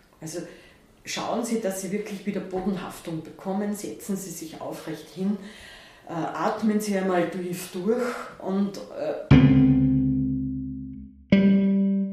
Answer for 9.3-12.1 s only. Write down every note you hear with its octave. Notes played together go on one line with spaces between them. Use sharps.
C#2 D3 B3 C4
G3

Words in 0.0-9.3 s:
Also schauen Sie, dass Sie wirklich wieder Bodenhaftung bekommen, setzen Sie sich aufrecht hin, äh, atmen Sie einmal tief durch und äh,